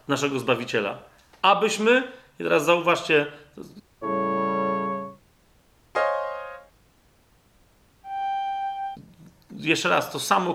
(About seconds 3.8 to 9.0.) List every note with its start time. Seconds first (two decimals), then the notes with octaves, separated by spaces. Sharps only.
4.03 A2 C#3 G3 C#5
5.95 C5 C#5 D#5 F5 G#5 C6
8.09 G5